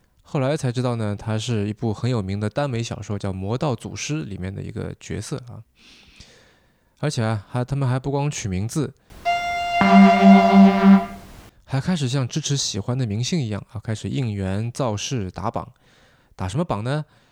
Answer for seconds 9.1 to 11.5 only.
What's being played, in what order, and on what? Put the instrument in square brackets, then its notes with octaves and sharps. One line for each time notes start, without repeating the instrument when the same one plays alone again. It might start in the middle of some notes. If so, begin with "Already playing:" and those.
[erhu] F5
[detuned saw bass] G3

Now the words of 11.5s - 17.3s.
还开始像支持喜欢的明星一样啊，开始应援造势打榜，打什么榜呢？